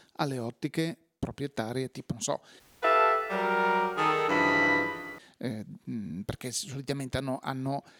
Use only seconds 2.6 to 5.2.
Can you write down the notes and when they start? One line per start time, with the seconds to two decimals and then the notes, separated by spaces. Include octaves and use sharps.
2.83 G4 A4 B4 E5 F5 A5
3.30 F#3 G3 A#4
3.97 D#3 G#4 A4
4.29 G2 C#3 E3 F3 D#5 B5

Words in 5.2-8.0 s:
eh, perché solitamente hanno, hanno,